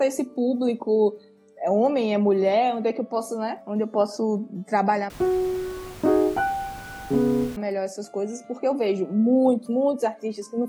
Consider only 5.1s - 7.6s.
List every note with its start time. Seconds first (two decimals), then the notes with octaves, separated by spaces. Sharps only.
5.20 F#4
6.03 D#4 F#4 G#4
6.36 G5 F#6
7.10 C#3 B3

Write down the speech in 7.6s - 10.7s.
melhor essas coisas, porque eu vejo muitos, muitos artistas que não